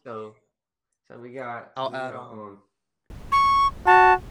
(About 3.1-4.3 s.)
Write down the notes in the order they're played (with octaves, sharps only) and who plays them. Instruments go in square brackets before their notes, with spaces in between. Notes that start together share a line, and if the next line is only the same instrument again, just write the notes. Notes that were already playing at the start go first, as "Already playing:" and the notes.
[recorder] C#6
[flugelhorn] F#4 [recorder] A5